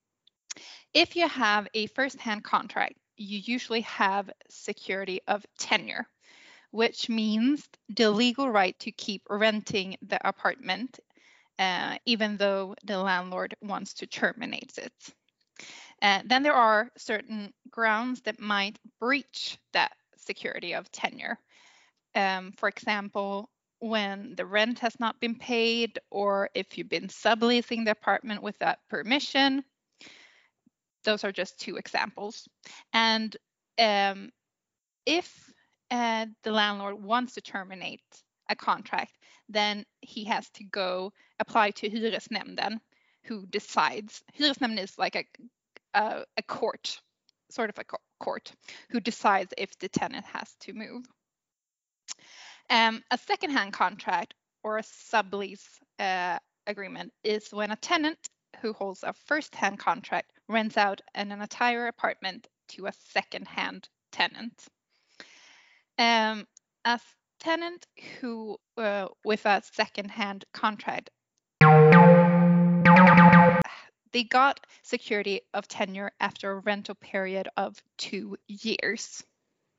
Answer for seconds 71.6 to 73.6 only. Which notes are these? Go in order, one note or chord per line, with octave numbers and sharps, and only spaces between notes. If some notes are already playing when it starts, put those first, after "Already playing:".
D#3
F3
F3
F#3
F3
F3
F3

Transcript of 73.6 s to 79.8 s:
they got security of tenure after a rental period of two years.